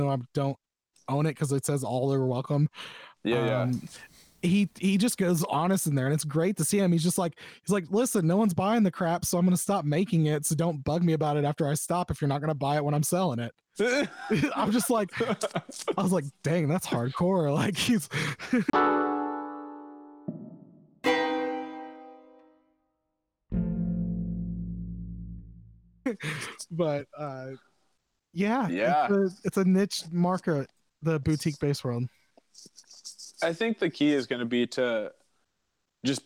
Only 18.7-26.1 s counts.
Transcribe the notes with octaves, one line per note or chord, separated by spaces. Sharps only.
D4 F#4 G#4 A4 B4 F#5
C4 D#4 B4 F5 G5
A1 F3 A3